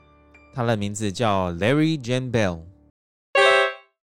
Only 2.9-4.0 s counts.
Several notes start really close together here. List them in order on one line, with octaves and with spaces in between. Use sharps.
C#5 G4 C5 E5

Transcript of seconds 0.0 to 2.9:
他的名字叫 Larry Jane Bell，